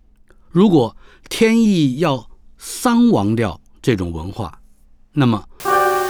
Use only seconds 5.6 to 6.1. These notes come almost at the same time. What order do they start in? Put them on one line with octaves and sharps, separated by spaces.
G4 F#4 D5 G5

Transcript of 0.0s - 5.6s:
如果天意要丧亡掉这种文化，那么